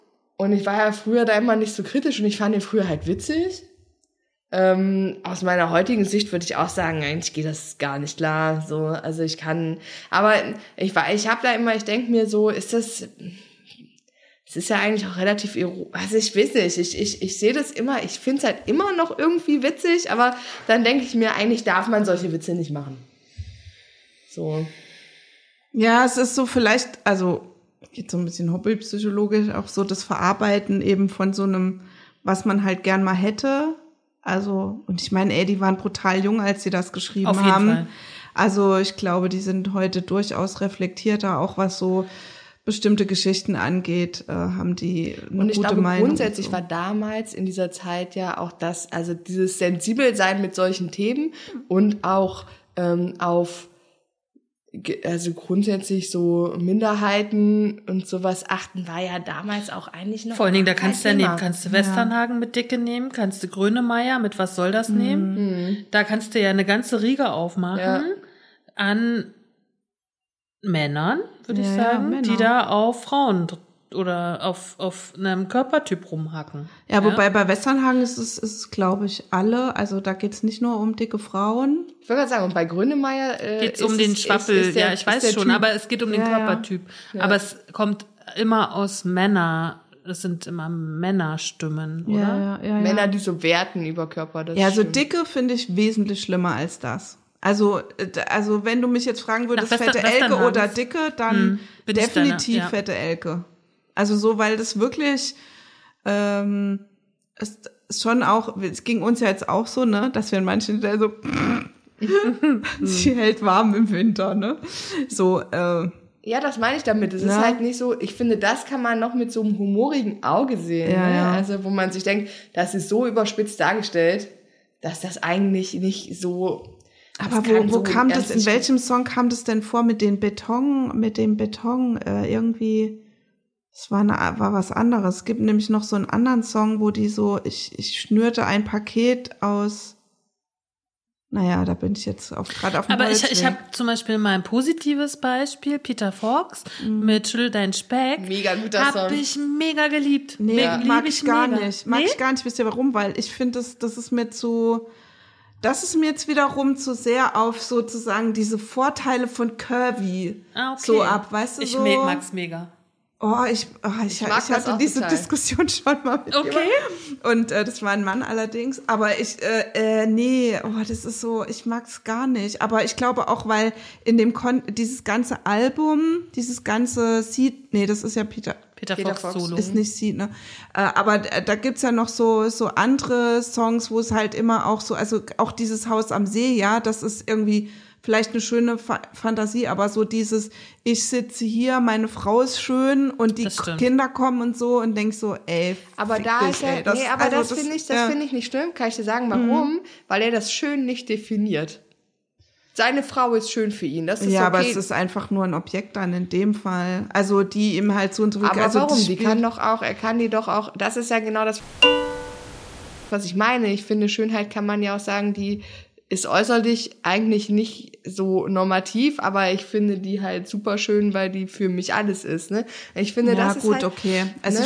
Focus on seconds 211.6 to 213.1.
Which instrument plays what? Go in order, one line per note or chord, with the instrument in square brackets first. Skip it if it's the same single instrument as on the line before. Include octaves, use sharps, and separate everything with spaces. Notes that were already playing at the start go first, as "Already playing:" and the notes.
[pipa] D4 B4 [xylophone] F7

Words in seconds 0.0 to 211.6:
und ich war ja früher da immer nicht so kritisch und ich fand den früher halt witzig. Ähm, aus meiner heutigen Sicht würde ich auch sagen, eigentlich geht das gar nicht klar. So, also ich kann, aber ich war, ich habe da immer, ich denke mir so, ist das, es ist ja eigentlich auch relativ, also ich weiß nicht, ich, ich, ich sehe das immer, ich finde es halt immer noch irgendwie witzig, aber dann denke ich mir, eigentlich darf man solche Witze nicht machen. So. Ja, es ist so vielleicht, also geht so ein bisschen hobbypsychologisch, auch so das Verarbeiten eben von so einem, was man halt gern mal hätte. Also, und ich meine, ey, die waren brutal jung, als sie das geschrieben Auf jeden haben. Fall. Also ich glaube, die sind heute durchaus reflektierter, auch was so bestimmte Geschichten angeht, äh, haben die eine Und ich gute glaube, Meinung. grundsätzlich und so. war damals in dieser Zeit ja auch das, also dieses Sensibelsein mit solchen Themen und auch ähm, auf also grundsätzlich so Minderheiten und sowas achten war ja damals auch eigentlich noch Vor allen Dingen, da kannst du ja nehmen, kannst du Westernhagen mit Dicke nehmen, kannst du Grönemeyer mit Was soll das nehmen? Da kannst du ja eine ganze Riege aufmachen Ja. an Männern, würde ich Ja, ja, sagen, Männer. die da auf Frauen oder auf, auf einem Körpertyp rumhacken. Ja, wobei bei Westernhagen ist es, ist es glaube ich, alle. Also da geht's nicht nur um dicke Frauen. Ich wollte gerade sagen, und bei Grönemeyer äh, Geht es ist um den ist- Schwappel, ist der- ja, ich ist weiß schon, Typ. aber es geht um den Ja, ja. Körpertyp. Aber es kommt immer aus Männer, es sind immer Männerstimmen, oder? Ja, ja, ja. Männer, ja. die so werten über Körper. Das ja, so stimmt. dicke finde ich wesentlich schlimmer als das. Also, äh, also wenn du mich jetzt fragen würdest, Nach Western- fette Elke oder dicke, dann Hm, definitiv deiner, ja. fette Elke. Also so, weil das wirklich ähm, es ist schon auch, es ging uns ja jetzt auch so, ne, dass wir in manchen Stellen so sie hält warm im Winter, ne? So, äh, Ja, das meine ich damit. Es ist Ja. halt nicht so, ich finde, das kann man noch mit so einem humorigen Auge sehen. Ja, ne? ja. Also, wo man sich denkt, das ist so überspitzt dargestellt, dass das eigentlich nicht so. Aber wo, wo so kam das, in welchem Song kam das denn vor mit den Beton, mit dem Beton, äh, irgendwie, es war, eine, war was anderes. Es gibt nämlich noch so einen anderen Song, wo die so, ich, ich schnürte ein Paket aus, naja, da bin ich jetzt auf, gerade auf dem Aber ich, ich Holzweg. habe zum Beispiel mal ein positives Beispiel, Peter Fox mit Schüttel dein Speck. Mega guter Hab Song. ich mega geliebt. Nee, Mega- mag ich gar mega. nicht. Mag nee? ich gar nicht. Wisst ihr warum? Weil ich finde, das, das ist mir zu, das ist mir jetzt wiederum zu sehr auf sozusagen diese Vorteile von Curvy Ah, okay. so ab, weißt du Ich so? mag's mega. Oh, ich, oh, ich, ich, das hatte diese total. Diskussion schon mal mit Okay. jemandem. Und äh, das war ein Mann allerdings. Aber ich, äh, äh, nee, oh, das ist so, ich mag's gar nicht. Aber ich glaube auch, weil in dem Kon dieses ganze Album, dieses ganze Seed, nee, das ist ja Peter, Peter, Peter Fox, Fox. Solo. ist nicht Seed, ne? Äh, aber d- da gibt's ja noch so so andere Songs, wo es halt immer auch so, also auch dieses Haus am See, ja, das ist irgendwie vielleicht eine schöne Fa Fantasie, aber so dieses, ich sitze hier, meine Frau ist schön und die Das. Kinder kommen und so und denk so, ey, Aber da dich, ist er, ey, das- nee, aber also das, finde ich, das ja. Mhm. finde ich nicht schlimm. Kann ich dir sagen, warum? Weil er das schön nicht definiert. Seine Frau ist schön für ihn. Das ist Ja, aber okay. es ist einfach nur ein Objekt dann in dem Fall. Also die ihm halt so und so Aber also warum? das Die kann doch auch, er kann die doch auch, das ist ja genau das,